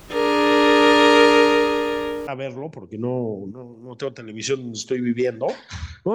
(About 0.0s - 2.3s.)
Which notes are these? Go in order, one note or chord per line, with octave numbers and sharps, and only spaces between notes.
D4 G#4 A#4